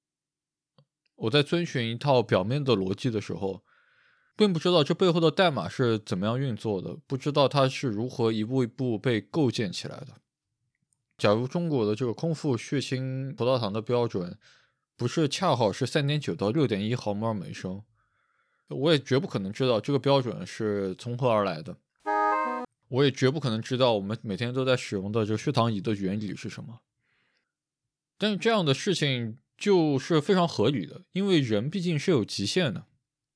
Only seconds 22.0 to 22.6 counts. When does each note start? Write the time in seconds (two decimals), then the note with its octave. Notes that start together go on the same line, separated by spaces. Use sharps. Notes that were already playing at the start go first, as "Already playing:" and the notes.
22.06 D#4 G#4
22.31 C5
22.45 B3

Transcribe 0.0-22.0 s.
我在遵循一套表面的逻辑的时候，并不知道这背后的代码是怎么样运作的，不知道它是如何一步一步被构建起来的。假如中国的这个空腹血清葡萄糖的标准不是恰好是三点九到六点一毫摩尔每升，我也绝不可能知道这个标准是从何而来的。